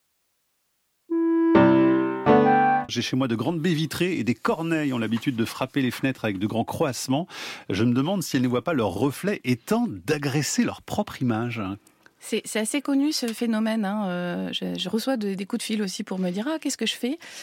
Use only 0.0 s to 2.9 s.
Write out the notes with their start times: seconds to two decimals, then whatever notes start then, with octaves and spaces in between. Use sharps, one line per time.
1.11 E4
1.55 C3 G3
2.26 D3 A3 B3
2.45 G5